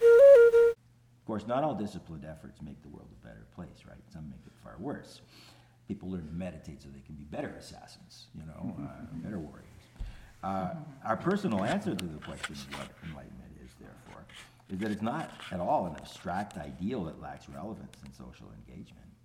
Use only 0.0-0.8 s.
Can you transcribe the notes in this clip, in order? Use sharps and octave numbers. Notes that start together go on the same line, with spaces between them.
A#4
C#5
A#4
A#4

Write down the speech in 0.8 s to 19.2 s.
Of course, not all disciplined efforts make the world a better place, right? Some make it far worse. People learn to meditate so they can be better assassins, you know, uh, better warriors. Uh, our personal answer to the question of what enlightenment is, therefore, is that it's not at all an abstract ideal that lacks relevance in social engagement,